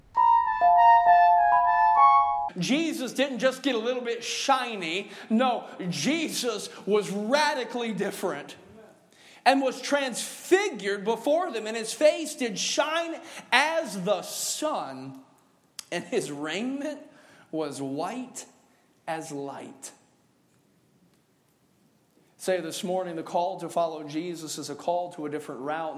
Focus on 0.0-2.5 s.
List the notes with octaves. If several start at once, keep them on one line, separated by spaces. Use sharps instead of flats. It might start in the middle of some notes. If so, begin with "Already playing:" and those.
A#5 B5
A5
F5
A#5
F5 A5
G#5
B5
A5
G#5 C#6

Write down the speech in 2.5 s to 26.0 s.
Jesus didn't just get a little bit shiny. No, Jesus was radically different and was transfigured before them, and his face did shine as the sun, and his raiment was white as light. Say this morning, the call to follow Jesus is a call to a different route.